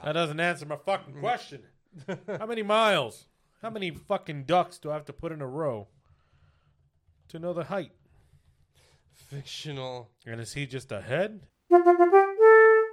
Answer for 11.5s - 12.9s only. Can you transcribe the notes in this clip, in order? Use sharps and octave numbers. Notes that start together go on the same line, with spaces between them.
F4
F4
F4
G4
A4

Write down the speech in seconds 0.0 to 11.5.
That doesn't answer my fucking question. How many miles? How many fucking ducks do I have to put in a row to know the height? fictional. And is he just a head?